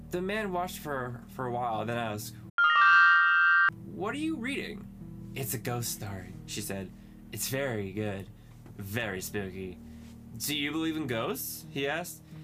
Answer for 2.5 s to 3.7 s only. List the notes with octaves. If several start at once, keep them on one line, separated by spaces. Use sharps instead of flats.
F6
D#6
A#6
D6
G6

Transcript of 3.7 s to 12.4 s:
"What are you reading?" "It's a ghost story," she said. "It's very good, very spooky." "Do you believe in ghosts?" he asked.